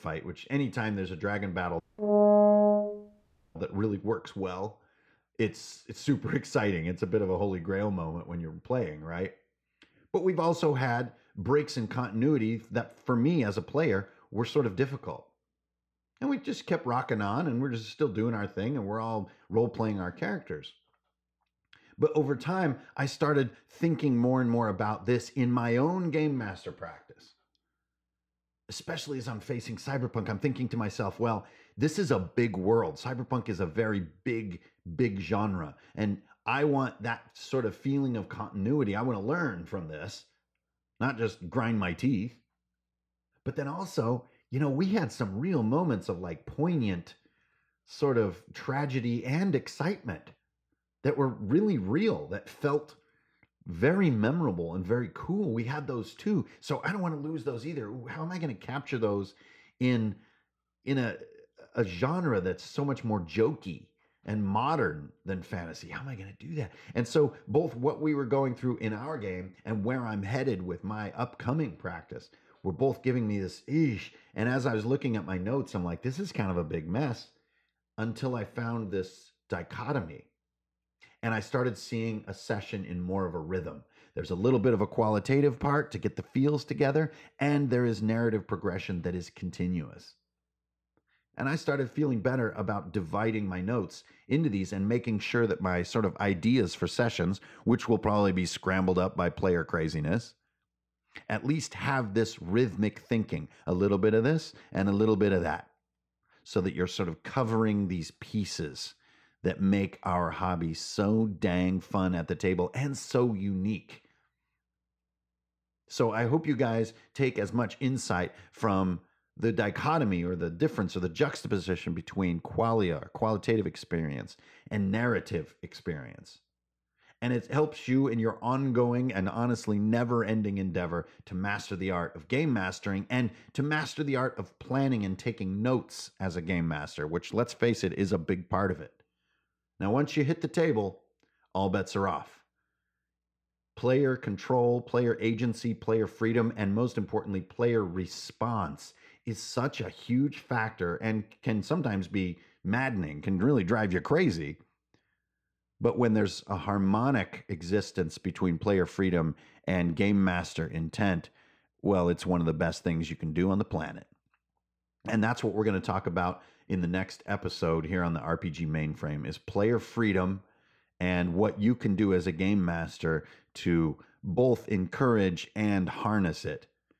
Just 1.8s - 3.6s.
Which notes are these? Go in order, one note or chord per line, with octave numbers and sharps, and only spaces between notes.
G#3